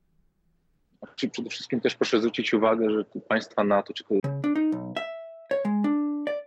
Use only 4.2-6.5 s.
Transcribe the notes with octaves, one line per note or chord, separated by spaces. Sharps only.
C#3
D4
D#4
B1
E5
C#5
G#3
D4
D5